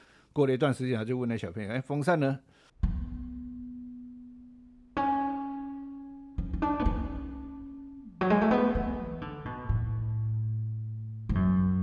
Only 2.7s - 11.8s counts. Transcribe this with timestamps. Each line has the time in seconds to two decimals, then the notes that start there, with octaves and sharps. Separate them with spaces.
2.83 B3
4.97 C#4
6.38 C#4
6.53 C#4
6.62 D4
6.79 B3
6.86 C#4
8.11 E3
8.21 F#3
8.30 G#3
8.41 A3
8.51 B3
8.75 C#4
8.99 E3
9.21 D3
9.45 B2
9.69 A2
11.29 G#2
11.35 F#2